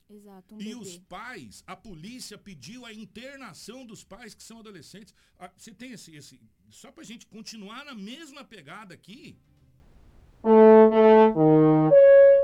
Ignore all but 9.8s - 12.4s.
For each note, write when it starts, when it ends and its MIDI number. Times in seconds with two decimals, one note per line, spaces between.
10.46 10.85 57
10.91 11.27 57
11.36 11.89 51
11.91 12.40 73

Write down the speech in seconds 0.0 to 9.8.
Exato. Um e bebê. os pais, a polícia pediu a internação dos pais que são adolescentes. Ah, você tem esse, esse. Só para a gente continuar na mesma pegada aqui,